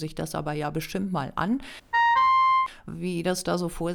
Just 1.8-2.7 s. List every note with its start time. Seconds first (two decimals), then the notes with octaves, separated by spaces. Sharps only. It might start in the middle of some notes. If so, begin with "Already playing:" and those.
1.94 A#5
2.16 C6